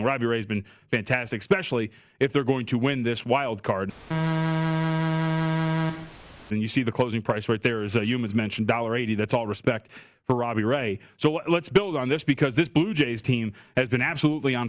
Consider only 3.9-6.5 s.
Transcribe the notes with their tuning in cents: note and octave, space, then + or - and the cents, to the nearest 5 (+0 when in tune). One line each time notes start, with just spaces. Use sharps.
E3 -45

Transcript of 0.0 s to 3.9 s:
Robbie Ray's been fantastic, especially if they're going to win this wild card.